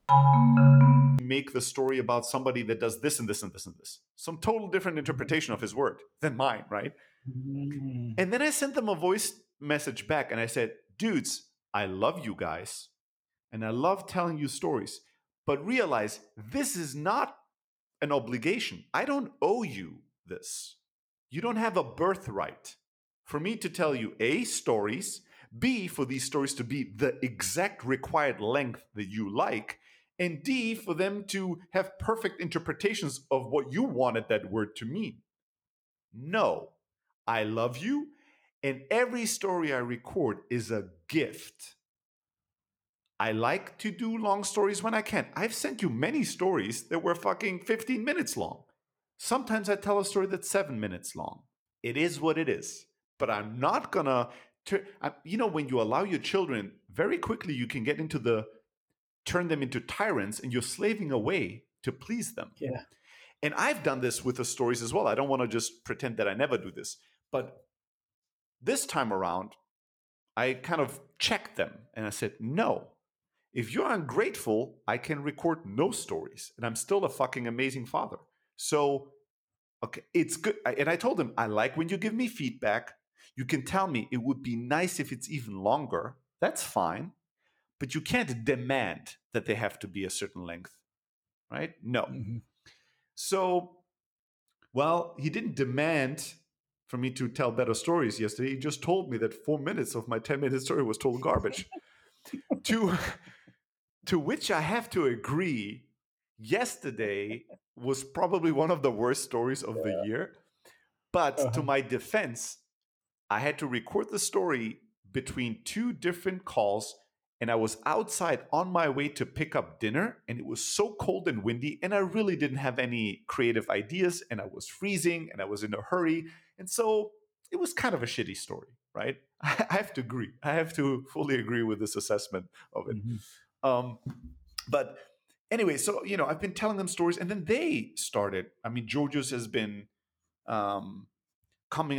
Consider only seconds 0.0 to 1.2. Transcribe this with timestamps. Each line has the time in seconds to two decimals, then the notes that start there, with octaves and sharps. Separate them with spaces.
0.09 C#3 G#5 B5
0.33 A#3
0.57 C#3
0.81 B3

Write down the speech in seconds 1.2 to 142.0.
make the story about somebody that does this and this and this and this. Some total different interpretation of his word than mine, right? Mm. And then I sent them a voice message back and I said, Dudes, I love you guys and I love telling you stories, but realize this is not an obligation. I don't owe you this. You don't have a birthright for me to tell you A, stories, B, for these stories to be the exact required length that you like, and D, for them to have perfect interpretations of what you wanted that word to mean. No, I love you, and every story I record is a gift. I like to do long stories when I can. I've sent you many stories that were fucking 15 minutes long. Sometimes I tell a story that's seven minutes long. It is what it is but I'm not gonna. Tur- you know, when you allow your children, very quickly you can get into the turn them into tyrants, and you're slaving away to please them. Yeah. And I've done this with the stories as well. I don't want to just pretend that I never do this, but this time around, I kind of checked them and I said, no, if you're ungrateful, I can record no stories and I'm still a fucking amazing father. So, okay, it's good. And I told him, I like when you give me feedback. You can tell me it would be nice if it's even longer. That's fine. But you can't demand that they have to be a certain length, right? No. Mm-hmm. So, well, he didn't demand for me to tell better stories yesterday. He just told me that four minutes of my 10 minute story was total garbage. to, to which I have to agree, yesterday was probably one of the worst stories of yeah. the year. But uh-huh. to my defense, I had to record the story between two different calls and I was outside on my way to pick up dinner, and it was so cold and windy, and I really didn't have any creative ideas, and I was freezing, and I was in a hurry, and so it was kind of a shitty story, right? I have to agree. I have to fully agree with this assessment of it. Mm-hmm. Um, but anyway, so you know, I've been telling them stories, and then they started. I mean, Georgios has been um, coming